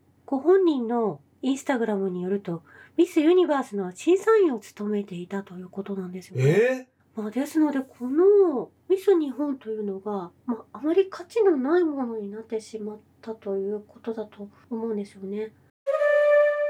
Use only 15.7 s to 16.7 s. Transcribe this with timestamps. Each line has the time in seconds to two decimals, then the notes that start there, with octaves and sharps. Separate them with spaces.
15.87 C#5
15.92 D#5
15.98 D5